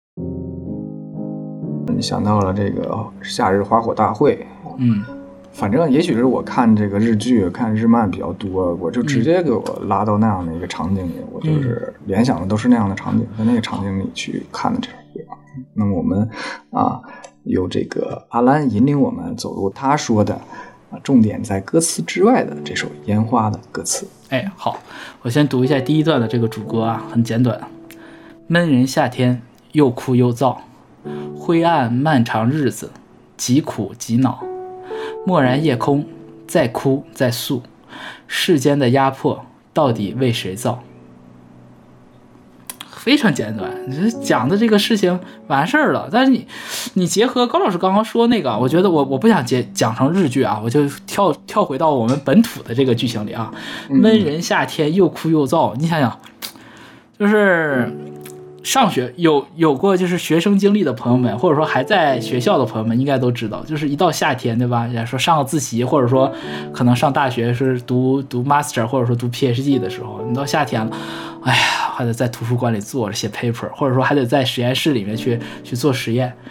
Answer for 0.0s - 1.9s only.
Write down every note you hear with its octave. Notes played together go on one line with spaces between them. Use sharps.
F2 C3 D#3 F#3
D#3 G#3 C4 D#4
D#3 G#3 C4 D#4
D3 F#3 A3 C4 D#4